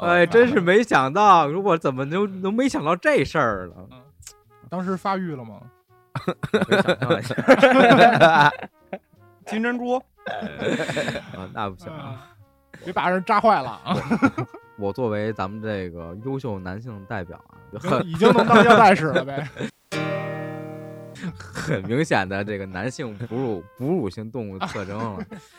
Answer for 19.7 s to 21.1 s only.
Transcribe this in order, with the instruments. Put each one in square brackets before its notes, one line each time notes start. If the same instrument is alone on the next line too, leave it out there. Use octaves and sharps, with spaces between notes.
[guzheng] A#2 D#3 G3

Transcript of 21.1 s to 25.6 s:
很明显的这个男性哺乳哺乳性动物特征了。